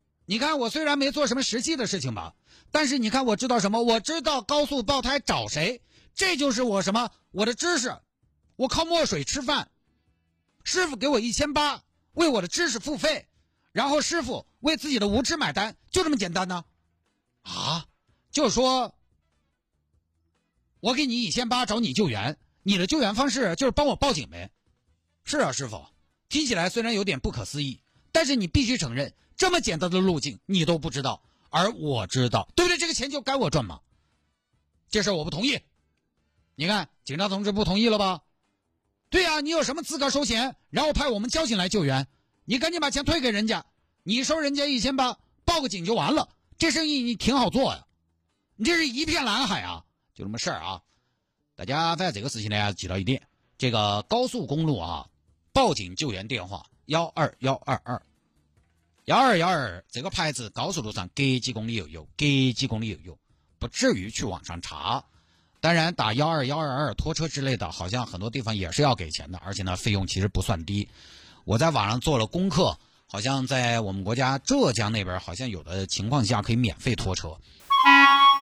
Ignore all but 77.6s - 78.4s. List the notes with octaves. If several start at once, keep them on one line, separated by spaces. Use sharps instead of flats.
C#6
C6
C#4 B5
C#6
C#6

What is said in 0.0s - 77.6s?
你看，我虽然没做什么实际的事情吧，但是你看，我知道什么？我知道高速爆胎找谁，这就是我什么？我的知识，我靠墨水吃饭。师傅给我一千八，为我的知识付费，然后师傅为自己的无知买单，就这么简单呢？啊，就是说，我给你一千八找你救援，你的救援方式就是帮我报警呗？是啊，师傅，听起来虽然有点不可思议，但是你必须承认。这么简单的路径你都不知道，而我知道，对不对？这个钱就该我赚嘛。这事我不同意。你看，警察同志不同意了吧？对呀，你有什么资格收钱，然后派我们交警来救援？你赶紧把钱退给人家，你收人家一千八，报个警就完了。这生意你挺好做呀。你这是一片蓝海啊，就这么事儿啊。大家在这个事情呢，记到一点：这个高速公路啊，报警救援电话幺二幺二二。幺二幺二这个牌子，高速路上隔几公里又有，隔几公里又有，不至于去网上查。当然，打幺二幺二二拖车之类的，好像很多地方也是要给钱的，而且呢，费用其实不算低。我在网上做了功课，好像在我们国家浙江那边，好像有的情况下可以免费拖车。